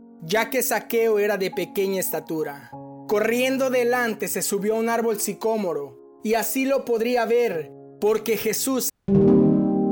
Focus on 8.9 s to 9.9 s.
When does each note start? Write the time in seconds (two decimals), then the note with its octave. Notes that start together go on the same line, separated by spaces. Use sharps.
9.08 G3
9.15 D#3
9.21 A#3
9.28 C4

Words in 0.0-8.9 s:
ya que Saqueo era de pequeña estatura. Corriendo delante se subió a un árbol sicómoro, y así lo podría ver, porque Jesús